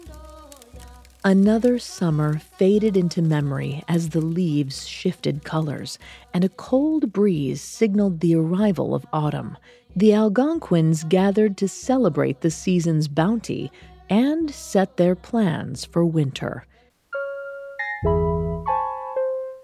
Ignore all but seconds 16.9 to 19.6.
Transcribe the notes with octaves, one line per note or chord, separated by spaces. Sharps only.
C#5 F6
G#5 A6 A#6 C7
G1 E2 E3 G#4 E5 B5
C5 G#5 A5 B5 C#6
C5